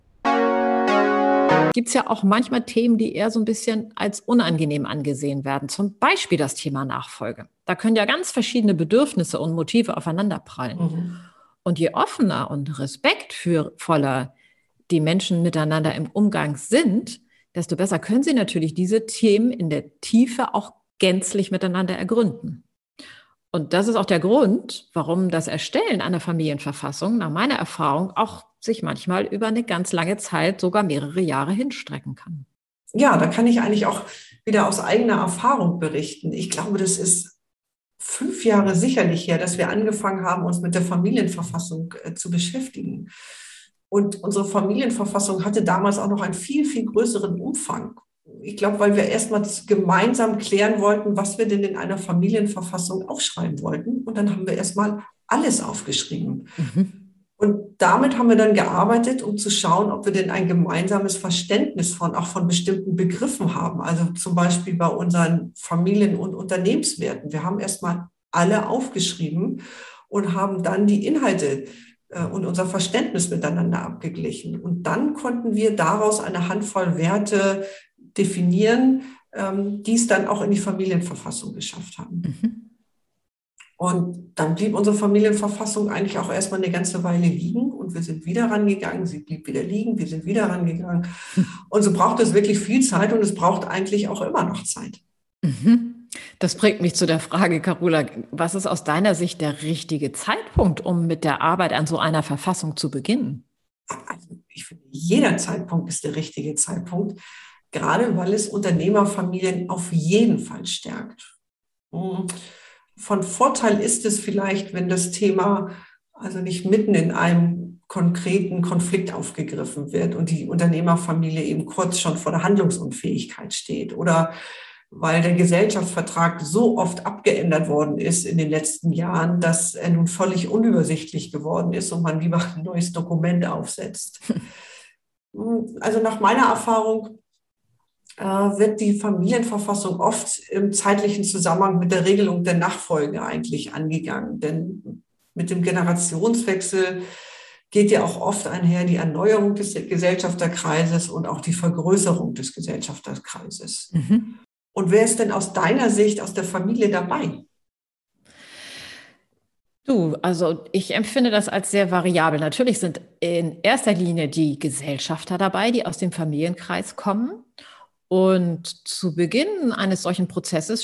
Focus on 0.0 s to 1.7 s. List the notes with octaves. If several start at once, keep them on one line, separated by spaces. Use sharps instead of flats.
A#3 C#4 F#4
G#3 C#4 F#4
D#3 F#3 B3 D#4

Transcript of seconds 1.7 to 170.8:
gibt es ja auch manchmal Themen, die eher so ein bisschen als unangenehm angesehen werden. Zum Beispiel das Thema Nachfolge. Da können ja ganz verschiedene Bedürfnisse und Motive aufeinanderprallen. Mhm. Und je offener und respektvoller die Menschen miteinander im Umgang sind, desto besser können sie natürlich diese Themen in der Tiefe auch gänzlich miteinander ergründen. Und das ist auch der Grund, warum das Erstellen einer Familienverfassung nach meiner Erfahrung auch sich manchmal über eine ganz lange Zeit, sogar mehrere Jahre hinstrecken kann. Ja, da kann ich eigentlich auch wieder aus eigener Erfahrung berichten. Ich glaube, das ist fünf Jahre sicherlich her, dass wir angefangen haben, uns mit der Familienverfassung äh, zu beschäftigen. Und unsere Familienverfassung hatte damals auch noch einen viel, viel größeren Umfang. Ich glaube, weil wir erstmal gemeinsam klären wollten, was wir denn in einer Familienverfassung aufschreiben wollten. Und dann haben wir erstmal alles aufgeschrieben. Mhm. Und damit haben wir dann gearbeitet, um zu schauen, ob wir denn ein gemeinsames Verständnis von auch von bestimmten Begriffen haben. Also zum Beispiel bei unseren Familien- und Unternehmenswerten. Wir haben erstmal alle aufgeschrieben und haben dann die Inhalte äh, und unser Verständnis miteinander abgeglichen. Und dann konnten wir daraus eine Handvoll Werte definieren, ähm, die es dann auch in die Familienverfassung geschafft haben. Mhm. Und dann blieb unsere Familienverfassung eigentlich auch erstmal eine ganze Weile liegen und wir sind wieder rangegangen. Sie blieb wieder liegen, wir sind wieder rangegangen. Und so braucht es wirklich viel Zeit und es braucht eigentlich auch immer noch Zeit. Mhm. Das bringt mich zu der Frage, Carola, was ist aus deiner Sicht der richtige Zeitpunkt, um mit der Arbeit an so einer Verfassung zu beginnen? Also ich finde, jeder Zeitpunkt ist der richtige Zeitpunkt, gerade weil es Unternehmerfamilien auf jeden Fall stärkt. Mhm von Vorteil ist es vielleicht, wenn das Thema also nicht mitten in einem konkreten Konflikt aufgegriffen wird und die Unternehmerfamilie eben kurz schon vor der Handlungsunfähigkeit steht oder weil der Gesellschaftsvertrag so oft abgeändert worden ist in den letzten Jahren, dass er nun völlig unübersichtlich geworden ist und man lieber ein neues Dokument aufsetzt. Also nach meiner Erfahrung wird die Familienverfassung oft im zeitlichen Zusammenhang mit der Regelung der Nachfolge eigentlich angegangen. Denn mit dem Generationswechsel geht ja auch oft einher die Erneuerung des Gesellschafterkreises und auch die Vergrößerung des Gesellschafterkreises. Mhm. Und wer ist denn aus deiner Sicht aus der Familie dabei? Du, also ich empfinde das als sehr variabel. Natürlich sind in erster Linie die Gesellschafter dabei, die aus dem Familienkreis kommen. Und zu Beginn eines solchen Prozesses